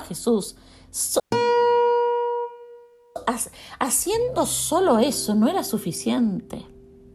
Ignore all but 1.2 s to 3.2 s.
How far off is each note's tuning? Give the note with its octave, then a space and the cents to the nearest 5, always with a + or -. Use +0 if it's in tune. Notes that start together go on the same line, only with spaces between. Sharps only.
A#4 +45